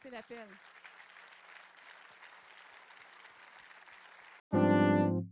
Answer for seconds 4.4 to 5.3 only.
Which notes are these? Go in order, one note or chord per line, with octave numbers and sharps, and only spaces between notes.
G#2 F3 G3 B3 C4 D4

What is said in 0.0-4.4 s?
c'est l'appel.